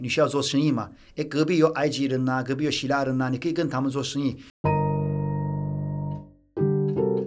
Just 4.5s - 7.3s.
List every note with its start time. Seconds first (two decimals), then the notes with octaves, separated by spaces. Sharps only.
4.64 G1 A#4 D#5 A#5 D#7
6.57 D3 G3 G4
6.96 C3 G3 F#4 A4 A#4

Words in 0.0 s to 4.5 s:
你需要做生意嘛？诶，隔壁有埃及人呐、啊，隔壁有希腊人呐、啊，你可以跟他们做生意。